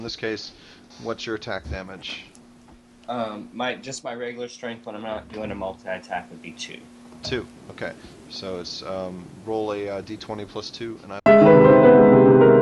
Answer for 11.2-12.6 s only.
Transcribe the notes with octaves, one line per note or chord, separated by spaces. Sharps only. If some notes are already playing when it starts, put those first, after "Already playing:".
G#3 E5
D#3 B4
C3
C5
D#3
B3 B4
G#3
C3
C3
G#3 A#4